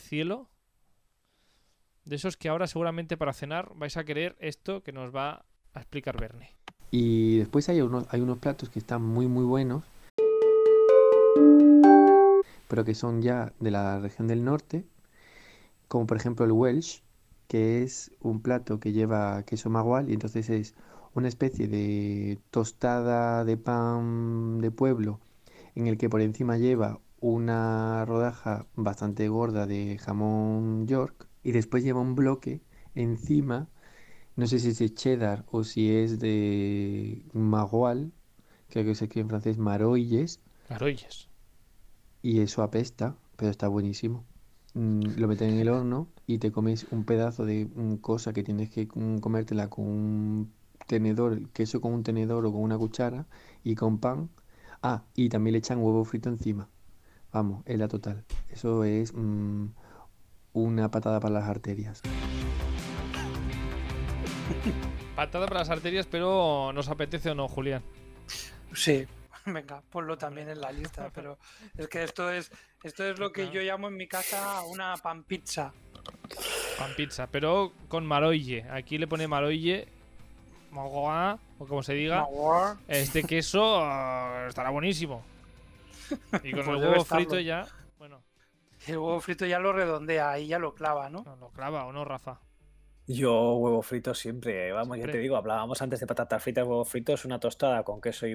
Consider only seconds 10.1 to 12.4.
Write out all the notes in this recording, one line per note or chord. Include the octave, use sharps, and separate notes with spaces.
A4
A4
A4
A4 C5
A4
D4
D4
G4 G5
G4